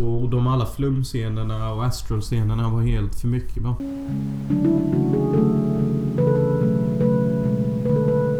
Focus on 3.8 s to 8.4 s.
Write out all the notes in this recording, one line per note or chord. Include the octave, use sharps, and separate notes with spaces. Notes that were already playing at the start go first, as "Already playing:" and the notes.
Already playing: C#4
C#3 G#3
D3 F#3 A3 D4
E4
E4
C#3 E3 A3 F#4
G#4
D3 F#3 A3 A4
C#3 E3 A3
C#3 E3 A3 B4
A4
B4
B2 F#3 A3
C#3 F#3 A3 B4
B2 G#3
D3 A3 B4
A4
B4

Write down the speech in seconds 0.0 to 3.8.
Och de alla flumscenerna och astral-scenerna var helt för mycket bara.